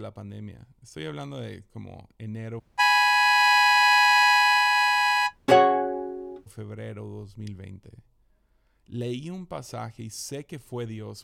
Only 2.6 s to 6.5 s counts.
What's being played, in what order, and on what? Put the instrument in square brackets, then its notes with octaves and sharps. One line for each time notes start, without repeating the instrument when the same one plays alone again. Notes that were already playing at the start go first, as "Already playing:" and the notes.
[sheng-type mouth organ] G#5 B5
[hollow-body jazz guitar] C#4 F#4 G#4 C#5 F#5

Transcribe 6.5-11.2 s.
febrero 2020, leí un pasaje y sé que fue Dios